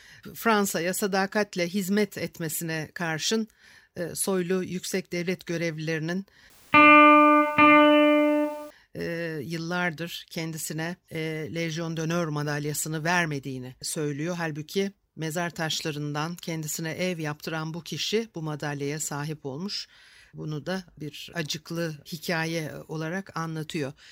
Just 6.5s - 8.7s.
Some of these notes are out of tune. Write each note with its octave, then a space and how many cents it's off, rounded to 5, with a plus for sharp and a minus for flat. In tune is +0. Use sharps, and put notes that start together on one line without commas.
D4 +30
D4 +25